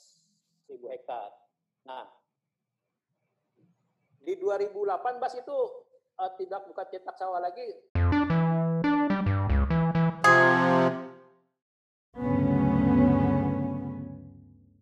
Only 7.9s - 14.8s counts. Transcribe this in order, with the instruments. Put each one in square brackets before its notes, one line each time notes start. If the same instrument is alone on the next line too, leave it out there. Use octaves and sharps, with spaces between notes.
[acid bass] F2
D4
E3
D4
G3
G2
C#2
E3
E3
[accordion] C3 F3 [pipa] G#4
[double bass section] D2 G2 C#3 F#3 B3 C#4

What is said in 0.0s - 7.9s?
ribu hektar. Nah, di 2018 itu uh, tidak bukan cetak sawah lagi,